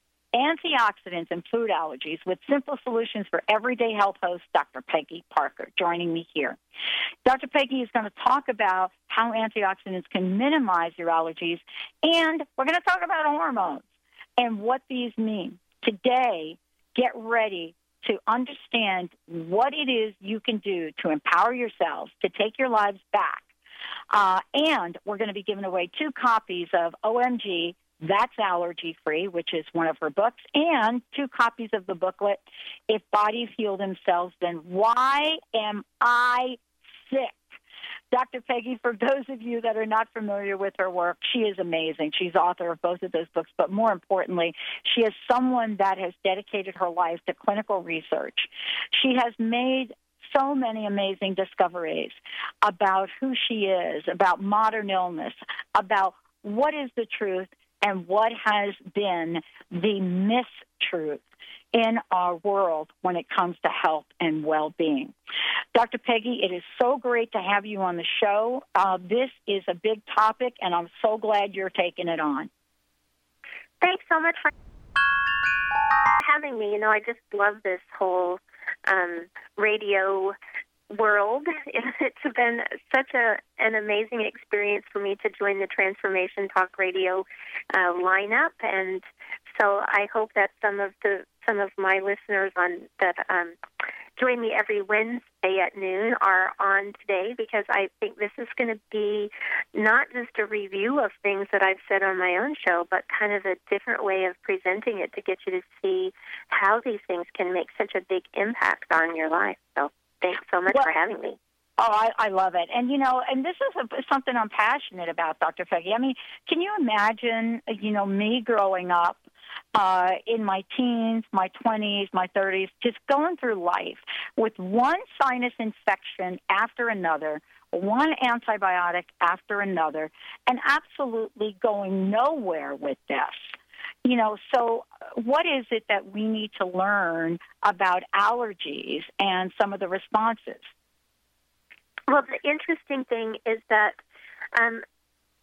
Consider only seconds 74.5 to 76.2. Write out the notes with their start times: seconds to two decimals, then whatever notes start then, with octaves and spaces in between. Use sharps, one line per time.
74.96 C#6 F6 F#6 G#6 E7 G7
75.26 A6 F7
75.43 F#6 G#6 D7 D#7
75.71 G#5 A5
75.90 G#5 C#6 D#6 E6 G6 A#6
76.06 A#5 C6 D6 C7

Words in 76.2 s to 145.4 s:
having me. You know, I just love this whole um, radio world. It's been such a an amazing experience for me to join the Transformation Talk Radio uh, lineup, and so I hope that some of the some of my listeners on that um, join me every Wednesday at noon are on today because I think this is going to be not just a review of things that I've said on my own show, but kind of a different way of presenting it to get you to see how these things can make such a big impact on your life. So thanks so much well, for having me. Oh, I, I love it. And, you know, and this is a, something I'm passionate about, Dr. Peggy. I mean, can you imagine, you know, me growing up uh, in my teens, my 20s, my 30s, just going through life with one sinus infection after another, one antibiotic after another, and absolutely going nowhere with this. You know, so what is it that we need to learn about allergies and some of the responses? Well, the interesting thing is that um,